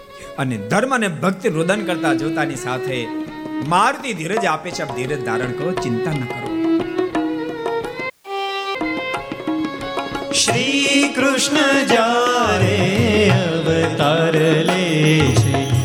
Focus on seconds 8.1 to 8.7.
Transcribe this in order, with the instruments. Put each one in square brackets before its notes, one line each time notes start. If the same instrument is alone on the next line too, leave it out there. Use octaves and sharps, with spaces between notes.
[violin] G4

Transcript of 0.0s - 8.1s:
અને ધર્મ અને ભક્તિ રુદન કરતા જોતાની સાથે મારુતિ ધીરજ આપે છે. ધીરજ ધારણ કરો, ચિંતા ન કરો.